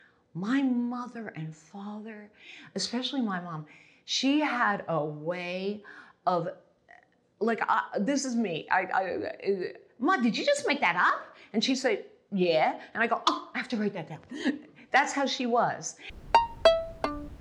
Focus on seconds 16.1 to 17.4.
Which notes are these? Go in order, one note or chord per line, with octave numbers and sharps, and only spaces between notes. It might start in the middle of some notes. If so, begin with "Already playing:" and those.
A#5
E5
D4